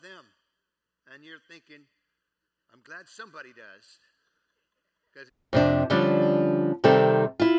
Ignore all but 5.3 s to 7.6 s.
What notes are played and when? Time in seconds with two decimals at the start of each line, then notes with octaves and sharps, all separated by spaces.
5.53 F2 C3 D4
5.90 D3 F3 G3 C#4 D4
6.84 C3 D#3 G3 C4 A4
7.40 E4 F4